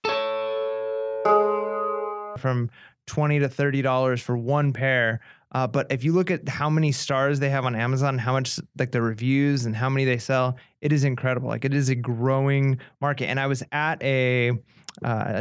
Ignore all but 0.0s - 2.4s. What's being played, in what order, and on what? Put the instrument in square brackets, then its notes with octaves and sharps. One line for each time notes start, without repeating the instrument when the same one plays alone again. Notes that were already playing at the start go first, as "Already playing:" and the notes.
[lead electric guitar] A4 C#5
[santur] G#3